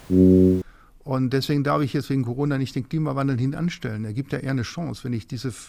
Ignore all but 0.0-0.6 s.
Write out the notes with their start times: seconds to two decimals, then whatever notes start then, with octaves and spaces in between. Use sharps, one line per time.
0.10 F#2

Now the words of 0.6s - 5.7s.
Und deswegen darf ich jetzt wegen Corona nicht den Klimawandel hinanstellen. Er gibt ja eher eine Chance. Wenn ich diese